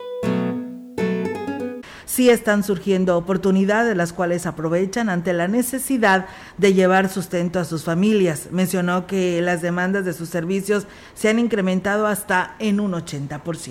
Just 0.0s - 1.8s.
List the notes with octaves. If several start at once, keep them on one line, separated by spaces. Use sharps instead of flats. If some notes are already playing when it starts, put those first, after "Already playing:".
Already playing: B4
B2 F#3 A3
B2 F#3 A3 A4
A4
G#4
C#4
B3